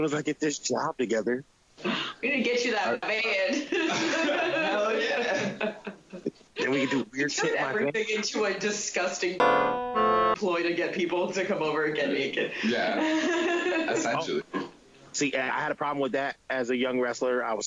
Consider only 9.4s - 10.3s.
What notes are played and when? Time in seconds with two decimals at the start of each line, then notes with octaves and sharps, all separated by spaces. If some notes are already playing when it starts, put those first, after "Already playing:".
Already playing: C#3 F3 A3 B3 D4 F4
9.95 A2 F3 A3